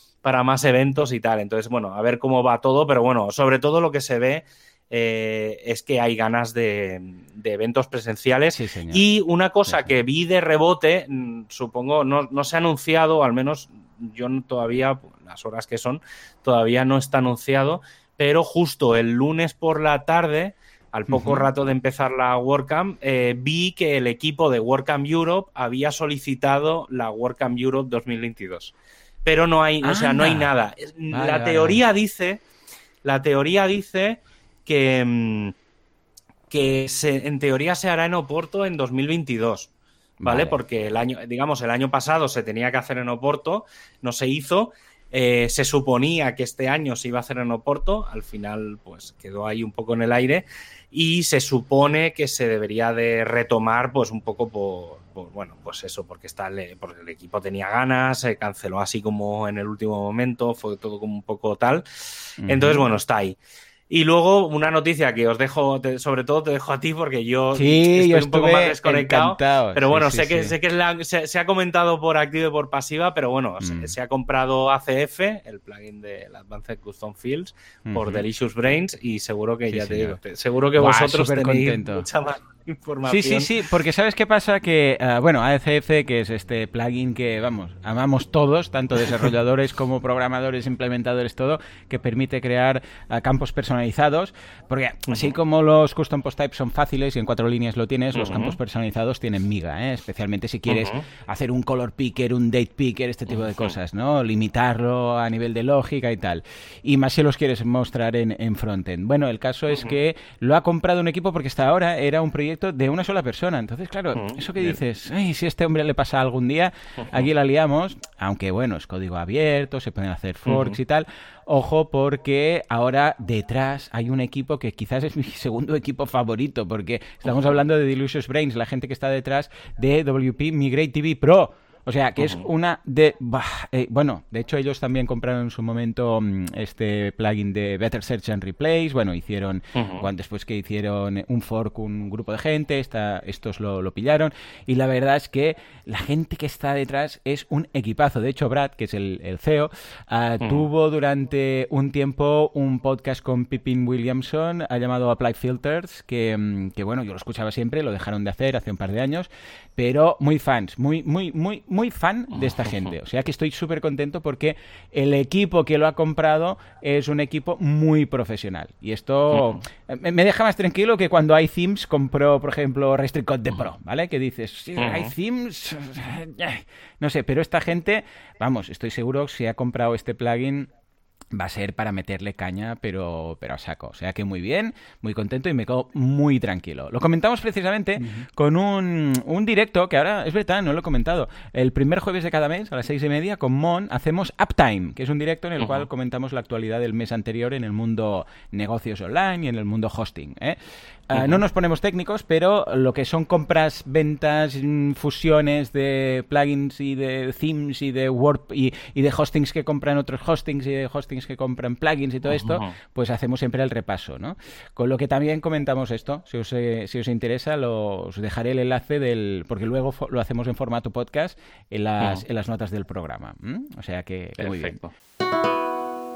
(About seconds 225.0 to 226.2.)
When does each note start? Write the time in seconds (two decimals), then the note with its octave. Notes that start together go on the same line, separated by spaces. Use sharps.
225.20 F#4
225.32 E4
225.44 B3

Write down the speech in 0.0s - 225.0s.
para más eventos y tal. Entonces, bueno, a ver cómo va todo, pero bueno, sobre todo lo que se ve eh, es que hay ganas de, eventos presenciales. y una cosa que vi de rebote, mm, supongo, no, no, se ha anunciado, al menos yo todavía, las horas que son, todavía no está anunciado, pero justo el lunes por la tarde, al poco rato de empezar la WordCamp, eh, vi que el equipo de WordCamp Europe había solicitado la WordCamp Europe 2022 pero no hay, o sea, no hay nada. la teoría dice, la teoría dice que, mm, que se, en teoría se hará en Oporto en 2022. ¿Vale? Porque el año, digamos, el año pasado se tenía que hacer en Oporto, no se hizo. Eh, se suponía que este año se iba a hacer en Oporto, al final, pues quedó ahí un poco en el aire. Y se supone que se debería de retomar, pues un poco por, bueno, pues eso, porque, está el, porque el equipo tenía ganas, se canceló así como en el último momento, fue todo como un poco tal. Entonces, bueno, está ahí. Y luego una noticia que os dejo, sobre todo te dejo a ti porque yo estoy un poco más desconectado. Pero bueno, sé que, sé que se, ha comentado por activo y por pasiva, pero bueno, mm. se, ha comprado ACF, el plugin de Advanced Custom Fields, por Delicious Brains y seguro que ya te digo, seguro que vosotros tenéis mucha más información. Sí, sí, sí, porque ¿sabes qué pasa? Que, uh, bueno, ACF, que es este plugin que, vamos, amamos todos, tanto desarrolladores como programadores, implementadores, todo, que permite crear uh, campos personalizados porque así como los custom post types son fáciles y en cuatro líneas lo tienes, los campos personalizados tienen miga, ¿eh? especialmente si quieres hacer un color picker, un date picker, este tipo de cosas, ¿no? Limitarlo a nivel de lógica y tal. Y más si los quieres mostrar en, en frontend. Bueno, el caso es que lo ha comprado un equipo porque hasta ahora era un proyecto de una sola persona. Entonces, claro, eso que dices, Ay, si a este hombre le pasa algún día, aquí la liamos, aunque bueno, es código abierto, se pueden hacer forks y tal. Ojo porque ahora detrás hay un equipo que quizás es mi segundo equipo favorito porque estamos hablando de Delicious Brains, la gente que está detrás de WP Migrate TV Pro. O sea, que es una de... Eh, bueno, de hecho ellos también compraron en su momento mm, este plugin de Better Search and Replace. Bueno, hicieron, después que hicieron un fork un grupo de gente, esta, estos lo, pillaron. Y la verdad es que la gente que está detrás es un equipazo. De hecho, Brad, que es el, CEO, ah, tuvo durante un tiempo un podcast con Pippin Williamson ha llamado Apply Filters, que, mm, que bueno, yo lo escuchaba siempre, lo dejaron de hacer hace un par de años, pero muy fans, muy, muy, muy muy fan de esta gente. O sea que estoy súper contento porque el equipo que lo ha comprado es un equipo muy profesional. Y esto me deja más tranquilo que cuando hay themes compró, por ejemplo, Restrict Code Pro, ¿vale? Que dices, sí, hay themes, no sé, pero esta gente, vamos, estoy seguro que si ha comprado este plugin va a ser para meterle caña, pero, pero a saco. O sea que muy bien, muy contento y me quedo muy tranquilo. Lo comentamos precisamente con un, un, directo que ahora, es verdad, no lo he comentado. El primer jueves de cada mes, a las seis y media, con Mon, hacemos Uptime, que es un directo en el cual comentamos la actualidad del mes anterior en el mundo negocios online y en el mundo hosting. ¿eh? Ah, no nos ponemos técnicos, pero lo que son compras, ventas, mm, fusiones de plugins y de themes y de Word y, de hostings que compran otros hostings y de hostings que compran plugins y todo esto, pues hacemos siempre el repaso, ¿no? Con lo que también comentamos esto, si os, eh, si os interesa, os dejaré el enlace del, porque luego lo hacemos en formato podcast en las, en las notas del programa. O sea que, muy bien.